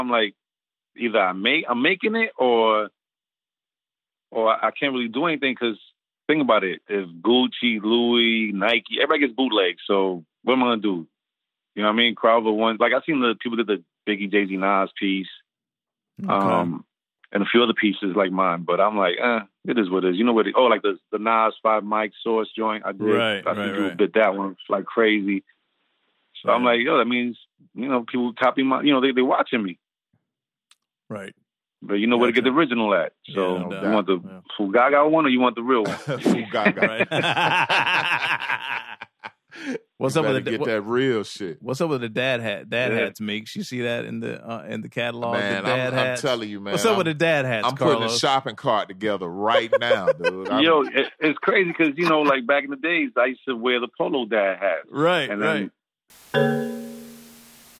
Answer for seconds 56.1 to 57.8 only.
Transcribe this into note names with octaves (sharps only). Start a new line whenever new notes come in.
D3 A#3 G#4 A4 B4 C#5